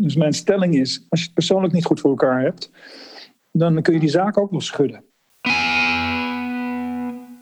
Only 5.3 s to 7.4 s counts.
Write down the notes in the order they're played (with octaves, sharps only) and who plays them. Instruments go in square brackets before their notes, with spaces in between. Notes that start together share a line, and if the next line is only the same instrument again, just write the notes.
[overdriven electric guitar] B3 G#5